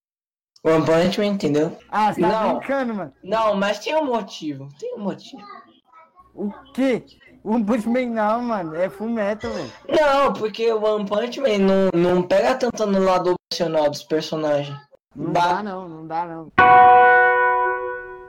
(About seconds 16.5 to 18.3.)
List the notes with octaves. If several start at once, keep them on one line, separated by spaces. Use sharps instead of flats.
F#4 B4 F#5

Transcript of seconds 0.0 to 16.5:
One Punch Man, entendeu? Ah, você tá Não. brincando, mano. Não, mas tem um motivo. Tem um motivo. O quê? One Punch Man não, mano. É Fullmetal, velho. Não, porque o One Punch Man não, não pega tanto no lado emocional dos personagens. Não Ba- dá não, não dá não.